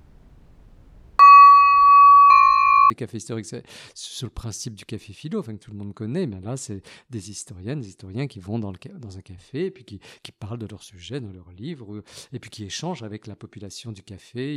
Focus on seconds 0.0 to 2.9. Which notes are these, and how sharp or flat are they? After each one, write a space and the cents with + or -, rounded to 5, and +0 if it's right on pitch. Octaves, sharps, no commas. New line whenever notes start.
C#6 +40
C#6 -45